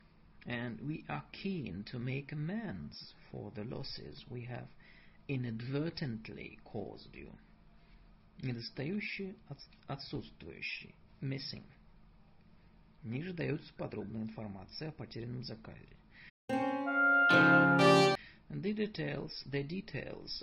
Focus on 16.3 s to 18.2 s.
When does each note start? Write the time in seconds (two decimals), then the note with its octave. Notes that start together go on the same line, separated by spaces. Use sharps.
16.49 C4 C#4
16.87 F5
17.30 C#3 F3 D#4 A4 C5
17.79 D2 G4 D5